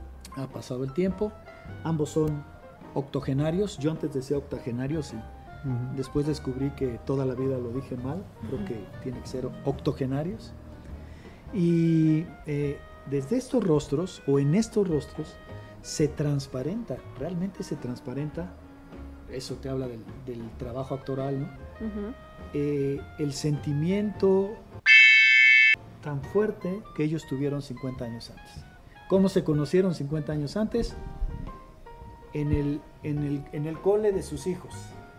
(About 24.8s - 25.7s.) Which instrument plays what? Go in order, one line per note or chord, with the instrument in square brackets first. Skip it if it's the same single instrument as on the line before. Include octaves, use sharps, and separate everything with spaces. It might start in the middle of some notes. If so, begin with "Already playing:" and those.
[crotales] G6 A6 C7 C#7 E7 G7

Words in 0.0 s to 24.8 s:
ha pasado el tiempo. Ambos son octogenarios. Yo antes decía octogenarios y después descubrí que toda la vida lo dije mal. Creo que tiene que ser octogenarios. Y eh, desde estos rostros, o en estos rostros, se transparenta, realmente se transparenta, eso te habla del, del trabajo actoral, ¿no? Eh, el sentimiento